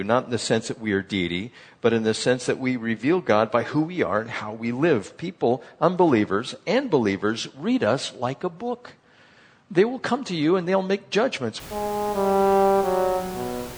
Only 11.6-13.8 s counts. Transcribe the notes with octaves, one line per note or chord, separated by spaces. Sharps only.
G#3
G3
F#3
B2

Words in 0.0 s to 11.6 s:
Not in the sense that we are deity, but in the sense that we reveal God by who we are and how we live. People, unbelievers and believers, read us like a book they will come to you and they'll make judgments.